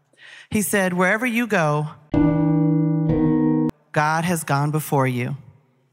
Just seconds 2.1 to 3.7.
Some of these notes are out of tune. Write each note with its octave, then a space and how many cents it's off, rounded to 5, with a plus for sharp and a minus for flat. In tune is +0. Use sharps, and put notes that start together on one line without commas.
E3 -45 D4 +0
D#3 +0 B3 +0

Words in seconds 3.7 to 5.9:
God has gone before you.